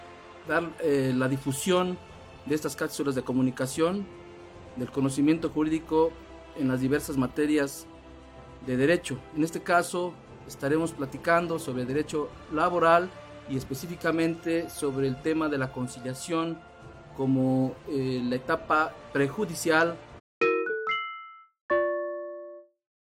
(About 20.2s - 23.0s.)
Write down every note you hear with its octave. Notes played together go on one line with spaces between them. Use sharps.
E4 F#4 A#4 E6 A#6 D#7
A4 F#6
E6 C7 F#7
F4 D5 C#6 A6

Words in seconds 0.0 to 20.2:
dar eh, la difusión de estas cápsulas de comunicación, del conocimiento jurídico en las diversas materias de derecho. En este caso estaremos platicando sobre derecho laboral y específicamente sobre el tema de la conciliación como eh, la etapa prejudicial